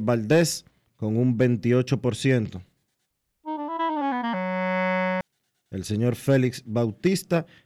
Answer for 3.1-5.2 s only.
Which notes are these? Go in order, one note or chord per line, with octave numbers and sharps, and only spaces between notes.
D#4
D4
E4
E4
D#4
D4
C#4
B3
A#3
F#3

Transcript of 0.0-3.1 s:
Valdés con un 28%.